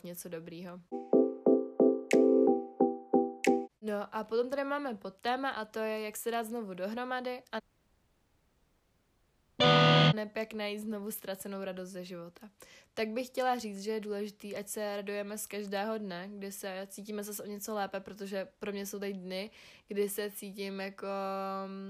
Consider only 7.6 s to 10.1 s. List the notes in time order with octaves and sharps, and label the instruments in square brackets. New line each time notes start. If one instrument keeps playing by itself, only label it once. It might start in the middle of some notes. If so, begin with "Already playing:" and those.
[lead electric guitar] D#2 D5 [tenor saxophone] B3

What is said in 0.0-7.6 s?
v něco dobrýho. No a potom tady máme podtéma a to je, jak se dát znovu dohromady a